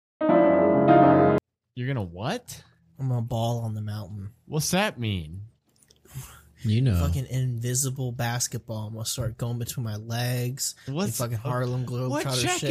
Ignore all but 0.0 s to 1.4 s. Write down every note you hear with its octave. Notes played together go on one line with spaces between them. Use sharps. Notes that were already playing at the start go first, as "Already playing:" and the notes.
D#4
F3 D4 E4
F#2
G#3
C#3
F3 D#4 F4
F#2
G#3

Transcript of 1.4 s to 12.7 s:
You're gonna what? I'm gonna ball on the mountain. What's that mean? You know. Fucking invisible basketball. I'm gonna start going between my legs. What's- fucking Harlem What Globetrotter check shit.